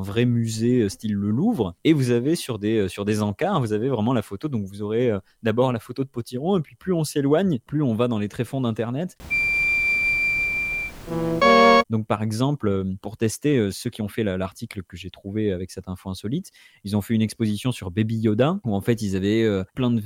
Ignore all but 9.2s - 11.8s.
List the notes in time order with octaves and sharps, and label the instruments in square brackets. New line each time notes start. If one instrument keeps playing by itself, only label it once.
[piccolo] D7
[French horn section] A#2 E3
[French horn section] G3 A#3 [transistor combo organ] C#5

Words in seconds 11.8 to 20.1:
Donc par exemple, pour tester ceux qui ont fait la- l'article que j'ai trouvé avec cette info insolite, ils ont fait une exposition sur Baby Yoda où en fait ils avaient plein de,